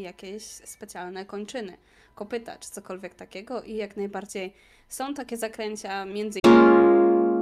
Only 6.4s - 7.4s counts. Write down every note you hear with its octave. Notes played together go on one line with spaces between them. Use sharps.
G#3 A#3 C#4 F4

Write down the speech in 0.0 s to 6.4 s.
jakieś specjalne kończyny, kopyta czy cokolwiek takiego i jak najbardziej są takie zaklęcia, między